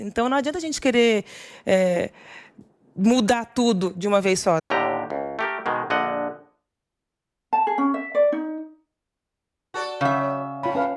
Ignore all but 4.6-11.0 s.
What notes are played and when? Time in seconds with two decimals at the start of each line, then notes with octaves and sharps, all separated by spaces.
4.70 D#2 A2 D3 G4 A#5
5.10 C#2
5.39 A3 G4 A#4
5.66 B2 D#3 G#3
5.90 A#1 D3 D#5 F#5
7.53 A5
7.67 G#4
7.78 C#4
7.94 E5
8.15 D5
8.32 D#4
9.74 F#4 A4 D5
10.01 C#3 F#3 E5
10.63 A2 F4 B5
10.75 C#4 B4 F5